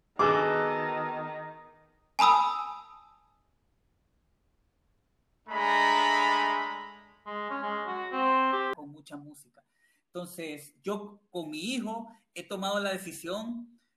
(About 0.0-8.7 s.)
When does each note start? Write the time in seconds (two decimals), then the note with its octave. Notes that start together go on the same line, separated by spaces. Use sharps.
0.19 D#3 B3 F#4 G#4 A4 D6
2.19 G#5 A5 B5 D#6 E6
5.48 G#3 A3 D4 A#5 B5
7.26 G#3
7.50 C#4
7.63 G#3
7.87 F#4
8.12 C4
8.53 G4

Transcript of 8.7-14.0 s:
con mucha música. Entonces, yo con mi hijo he tomado la decisión,